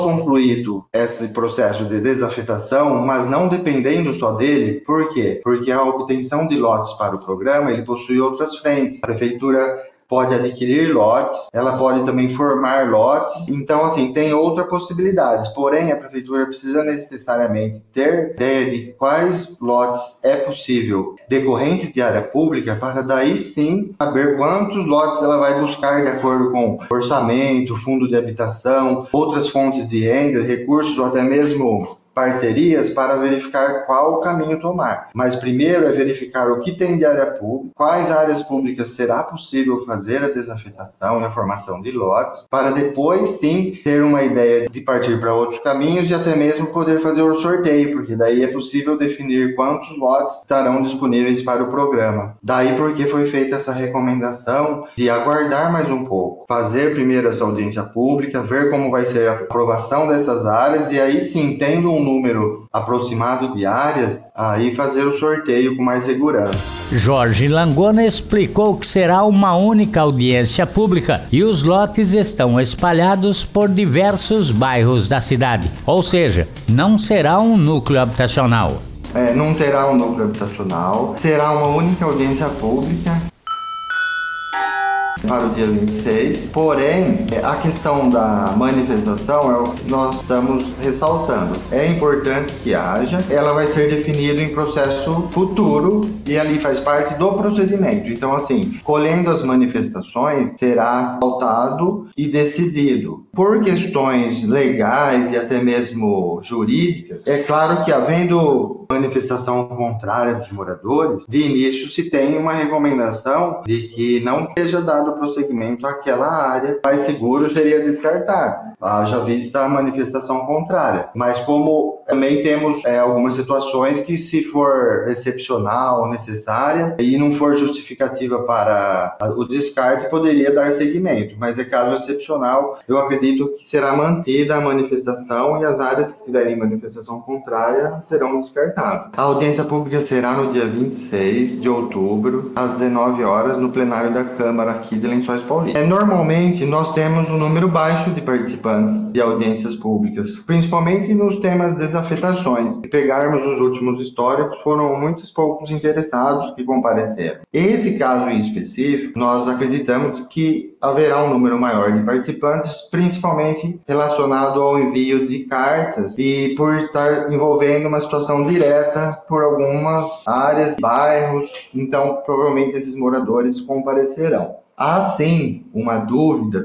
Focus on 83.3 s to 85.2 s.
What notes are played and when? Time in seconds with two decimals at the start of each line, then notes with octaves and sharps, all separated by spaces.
83.47 E6
83.90 F#6
84.53 G4 G#5 A#5